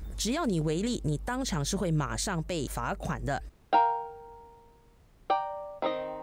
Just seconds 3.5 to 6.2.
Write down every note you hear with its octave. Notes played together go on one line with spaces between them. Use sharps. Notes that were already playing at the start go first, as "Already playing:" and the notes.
A#4 F5 G5
D5 G5 A#5
D#3 C4 D#4 D#5